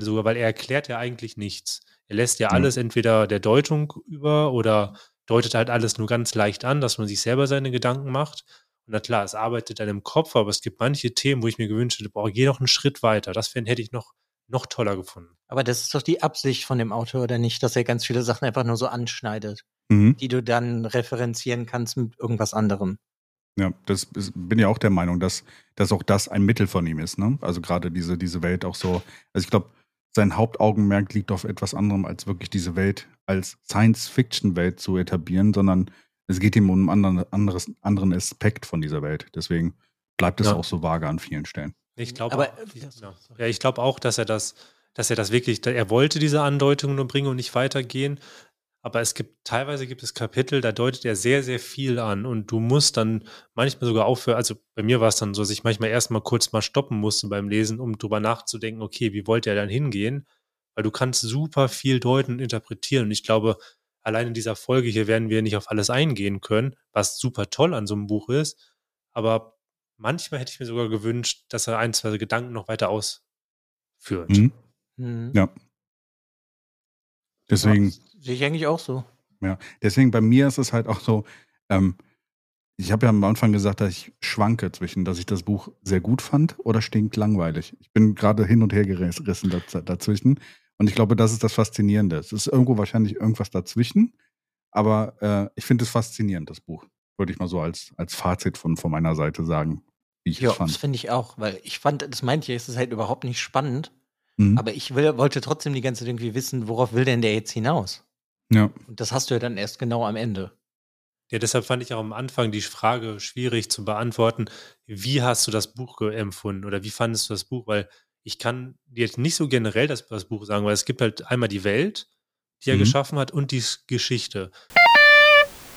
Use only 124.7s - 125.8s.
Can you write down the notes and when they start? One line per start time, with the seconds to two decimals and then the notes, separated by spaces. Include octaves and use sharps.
124.77 F5
124.86 A#5
124.95 D5